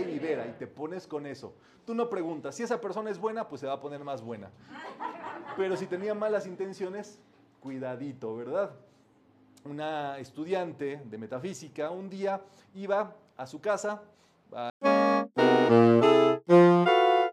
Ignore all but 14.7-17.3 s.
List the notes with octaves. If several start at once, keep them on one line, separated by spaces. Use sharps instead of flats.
G#3 A#3 C#4
C3 B3 D#4 F#4 G#4 A#4
A#2
C3 E4 G#4 A4
F3
F4 F#4 A4 B4 F5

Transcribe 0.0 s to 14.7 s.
y libera. Y te pones con eso. Tú no preguntas, si esa persona es buena, pues se va a poner más buena. Pero si tenía malas intenciones, cuidadito, ¿verdad? Una estudiante de metafísica un día iba a su casa a